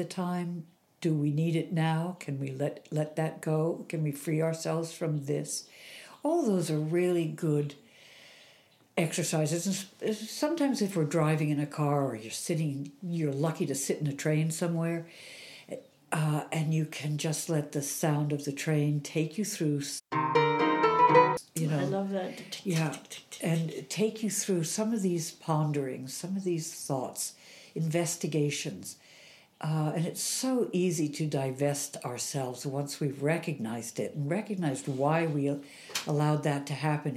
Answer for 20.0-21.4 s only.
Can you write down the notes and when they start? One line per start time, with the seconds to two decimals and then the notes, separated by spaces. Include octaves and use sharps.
20.12 C3 D#3
20.35 D3 A#4
20.59 F3 G#3 C4 D#4 A#4
20.83 E2 A4
20.99 B4
21.07 C3 D#3 F#3
21.15 B4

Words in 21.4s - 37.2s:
You know, i love that yeah, and take you through some of these ponderings, some of these thoughts, investigations. Uh, and it's so easy to divest ourselves once we've recognized it and recognized why we allowed that to happen.